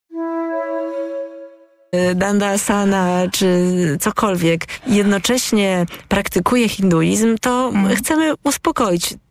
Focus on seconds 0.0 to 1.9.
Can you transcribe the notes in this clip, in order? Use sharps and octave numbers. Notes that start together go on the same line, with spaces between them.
E4
C#5